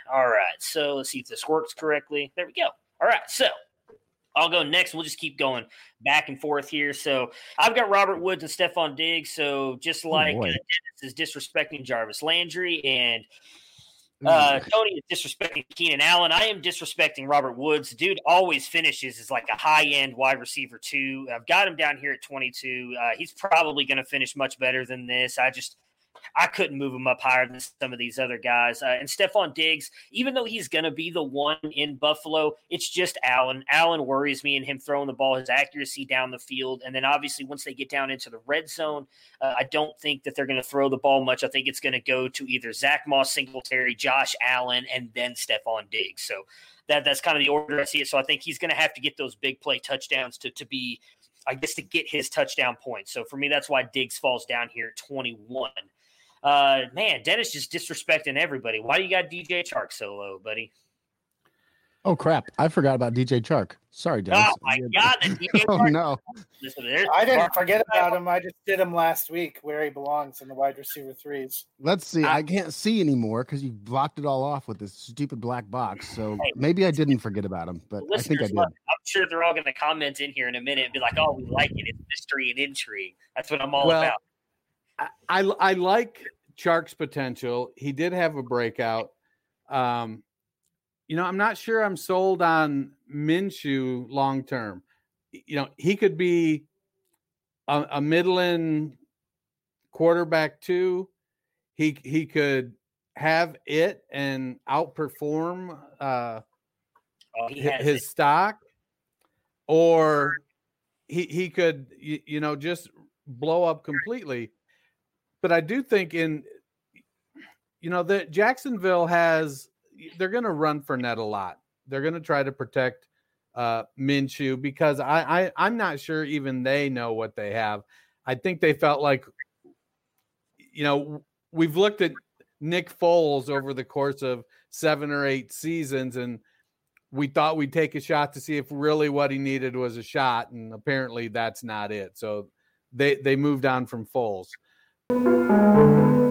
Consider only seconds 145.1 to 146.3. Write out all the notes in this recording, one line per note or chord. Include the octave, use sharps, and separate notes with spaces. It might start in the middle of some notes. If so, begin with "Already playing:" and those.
Already playing: B3
F4
G#3
D3
B3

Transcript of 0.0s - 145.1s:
All right, so let's see if this works correctly. There we go. All right, so I'll go next. We'll just keep going back and forth here. So I've got Robert Woods and Stefon Diggs. So just oh, like oh Dennis is disrespecting Jarvis Landry and uh, Tony is disrespecting Keenan Allen. I am disrespecting Robert Woods. Dude always finishes as like a high end wide receiver too. I've got him down here at 22. Uh, he's probably going to finish much better than this. I just I couldn't move him up higher than some of these other guys. Uh, and Stefon Diggs, even though he's going to be the one in Buffalo, it's just Allen. Allen worries me and him throwing the ball, his accuracy down the field. And then obviously, once they get down into the red zone, uh, I don't think that they're going to throw the ball much. I think it's going to go to either Zach Moss, Singletary, Josh Allen, and then Stefon Diggs. So that, that's kind of the order I see it. So I think he's going to have to get those big play touchdowns to, to be I guess to get his touchdown points. So for me, that's why Diggs falls down here at 21. Uh, man, Dennis just disrespecting everybody. Why do you got DJ Chark so low, buddy? Oh crap! I forgot about DJ Chark. Sorry, Dennis. Oh my god! oh no! Listen, I didn't forget about him. I just did him last week where he belongs in the wide receiver threes. Let's see. I, I can't see anymore because you blocked it all off with this stupid black box. So hey, maybe I didn't forget about him, but I think I did. I'm sure they're all going to comment in here in a minute and be like, "Oh, we like it. It's mystery and intrigue. That's what I'm all well, about." I, I, I like Chark's potential. He did have a breakout. Um, you know, I'm not sure I'm sold on Minshew long term. You know, he could be a, a Midland quarterback too. He he could have it and outperform uh, Oh, his it. stock, or he he could you, you know just blow up completely. But I do think in you know that Jacksonville has they're going to run Fournette a lot. They're going to try to protect uh, Minshew because I, I I'm not sure even they know what they have. I think they felt like you know we've looked at Nick Foles over the course of seven or eight seasons and we thought we'd take a shot to see if really what he needed was a shot, and apparently that's not it. So they they moved on from Foles.